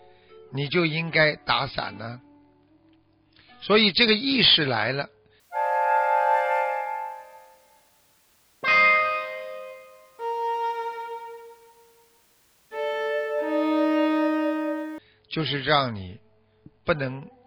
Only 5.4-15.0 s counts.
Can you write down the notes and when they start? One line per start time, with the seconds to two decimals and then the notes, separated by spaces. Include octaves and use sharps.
5.53 C5 D5 D#5 F5 G#5 A5
8.64 C5 D#5
10.20 A#4
12.73 A4 D5
13.41 D#4